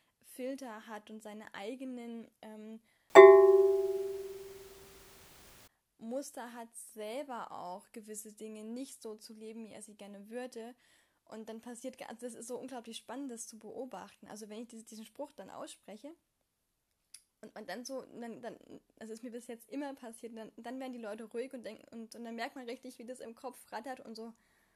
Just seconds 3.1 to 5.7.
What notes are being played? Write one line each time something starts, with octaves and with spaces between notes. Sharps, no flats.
F#4 G4 E5 G#5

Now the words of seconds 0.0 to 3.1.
Filter hat und seine eigenen ähm,